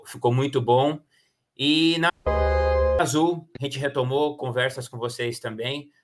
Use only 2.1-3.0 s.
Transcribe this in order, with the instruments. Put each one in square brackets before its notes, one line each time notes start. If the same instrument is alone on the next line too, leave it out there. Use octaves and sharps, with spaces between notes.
[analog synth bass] D2 [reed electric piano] G4 B4 D#5 [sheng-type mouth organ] G#4 C6 [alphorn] C5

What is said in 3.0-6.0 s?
Azul, a gente retomou conversas com vocês também